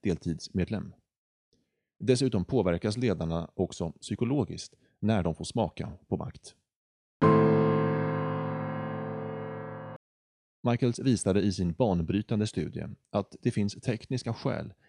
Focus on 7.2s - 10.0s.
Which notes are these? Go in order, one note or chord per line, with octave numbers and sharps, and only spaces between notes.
G#1 A2 A3 C6